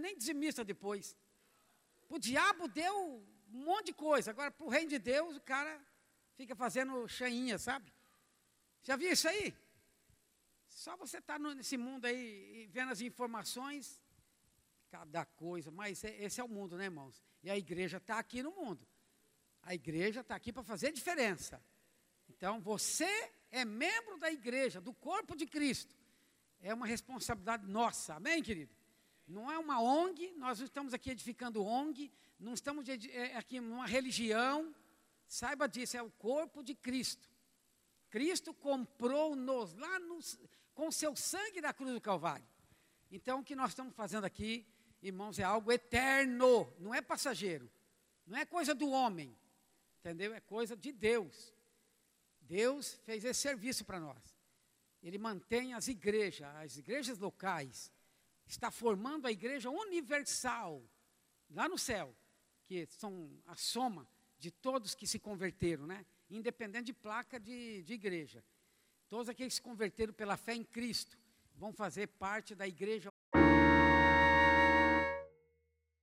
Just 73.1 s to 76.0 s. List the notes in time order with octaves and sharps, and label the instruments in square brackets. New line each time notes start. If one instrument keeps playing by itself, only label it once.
[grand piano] D#2 D3 E3 [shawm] C#5 [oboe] A#5